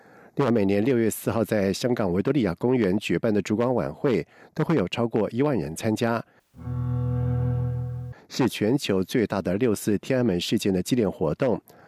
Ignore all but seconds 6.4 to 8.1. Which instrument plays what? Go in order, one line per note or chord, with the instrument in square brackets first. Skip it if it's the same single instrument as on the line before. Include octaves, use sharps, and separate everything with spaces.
[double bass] E2 B2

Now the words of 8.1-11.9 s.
是全球最大的六四天安门事件的纪念活动。